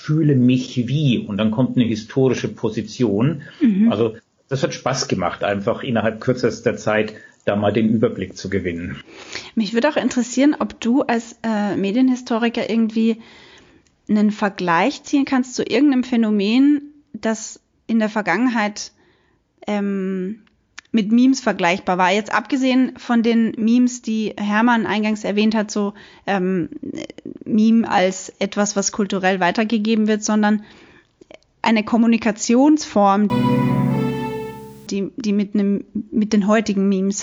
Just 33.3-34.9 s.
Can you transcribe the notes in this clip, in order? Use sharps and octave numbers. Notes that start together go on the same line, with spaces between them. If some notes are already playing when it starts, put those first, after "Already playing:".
Already playing: C#2 B2 F#3 B4
A4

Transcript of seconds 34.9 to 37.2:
die, die mit, einem, mit den heutigen Memes